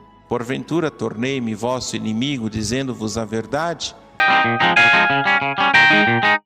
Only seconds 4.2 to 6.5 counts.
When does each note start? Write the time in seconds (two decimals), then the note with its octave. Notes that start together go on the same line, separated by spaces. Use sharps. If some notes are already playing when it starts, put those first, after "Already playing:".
Already playing: D#5 G5
4.28 G3 C4 D#4
4.44 A#2
4.60 F3 G#3 C4 D#4
4.76 A#2 F5 G#5
4.93 F3 G#3 C4 D#4
5.10 C#3
5.25 G3 C#4
5.42 C#3
5.58 G3 C#4
5.74 A#2 G5 A#5
5.90 G#3 D#4
6.07 A#2
6.23 G#3 D#4